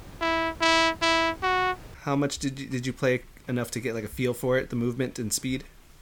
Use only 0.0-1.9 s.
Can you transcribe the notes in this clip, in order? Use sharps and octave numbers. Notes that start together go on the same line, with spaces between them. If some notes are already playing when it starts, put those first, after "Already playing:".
E4
E4
E4
F#4